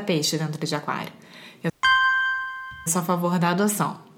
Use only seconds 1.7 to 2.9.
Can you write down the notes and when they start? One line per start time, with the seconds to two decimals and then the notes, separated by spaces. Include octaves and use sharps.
1.83 C6 G6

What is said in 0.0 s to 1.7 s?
peixe dentro de aquário. Eu